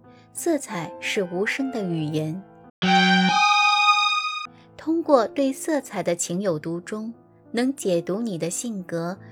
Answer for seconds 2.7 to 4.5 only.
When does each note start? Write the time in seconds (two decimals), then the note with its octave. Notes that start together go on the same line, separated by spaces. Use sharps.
2.83 F#3 G5
3.29 G#5 D#6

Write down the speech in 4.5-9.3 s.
通过对色彩的情有独钟，能解读你的性格，